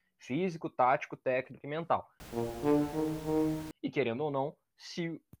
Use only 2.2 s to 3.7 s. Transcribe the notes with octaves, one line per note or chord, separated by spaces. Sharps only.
A#2
D3
D#3
D#3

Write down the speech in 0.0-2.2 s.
Físico, tático, técnico e mental.